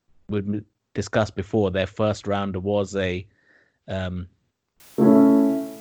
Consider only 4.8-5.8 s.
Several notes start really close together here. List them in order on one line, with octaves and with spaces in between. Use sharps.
A3 E4 C#4